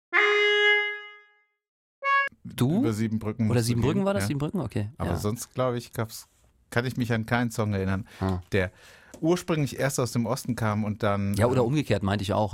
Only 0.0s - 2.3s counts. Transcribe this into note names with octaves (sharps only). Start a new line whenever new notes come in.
F4
G#4
C#5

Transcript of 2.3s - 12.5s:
Du? Über Siebenbrücken. Oder Siebenbrücken war das? ja. Siebenbrücken? Okay. Aber ja. sonst, glaube ich, gab's, kann ich mich an keinen Song erinnern, Ah. der ursprünglich erst aus dem Osten kam und dann. ja, oder ähm, umgekehrt meinte ich auch.